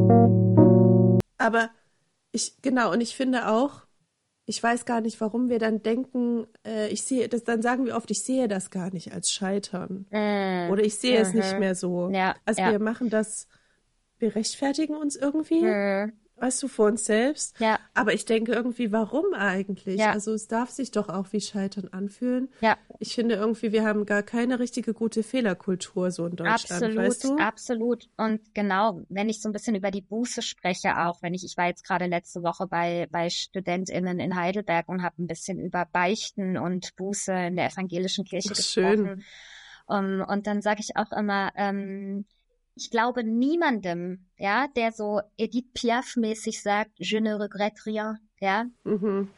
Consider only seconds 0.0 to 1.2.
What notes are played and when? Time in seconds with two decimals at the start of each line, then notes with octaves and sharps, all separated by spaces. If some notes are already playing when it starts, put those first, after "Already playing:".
Already playing: A2 F#3
0.10 A#3
0.57 A#2 F#3 D#4